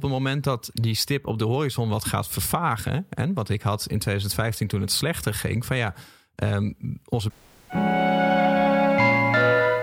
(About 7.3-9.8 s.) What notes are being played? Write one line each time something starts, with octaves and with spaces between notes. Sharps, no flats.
F3 G#3 C#4 F#5
A#2 B5 C7
B4 D#5 F6 A6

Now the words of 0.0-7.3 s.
het moment dat die stip op de horizon wat gaat vervagen, en wat ik had in 2015 toen het slechter ging, van ja, Ehm, onze